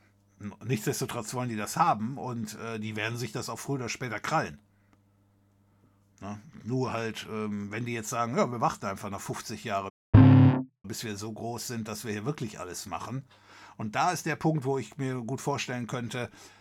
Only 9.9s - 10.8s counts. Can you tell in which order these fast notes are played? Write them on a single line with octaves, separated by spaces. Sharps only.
G#2 C4 C#3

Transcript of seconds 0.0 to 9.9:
Nichtsdestotrotz wollen die das haben und äh, die werden sich das auch früher oder später krallen. Na, nur halt, ähm, wenn die jetzt sagen, ja, wir warten einfach noch 50 Jahre,